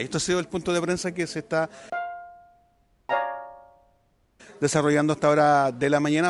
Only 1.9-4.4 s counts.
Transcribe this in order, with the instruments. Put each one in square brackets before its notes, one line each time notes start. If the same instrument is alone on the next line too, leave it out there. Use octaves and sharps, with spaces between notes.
[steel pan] F5
C#5 D5 F5 G#5 A#5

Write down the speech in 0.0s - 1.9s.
Esto ha sido el punto de prensa que se está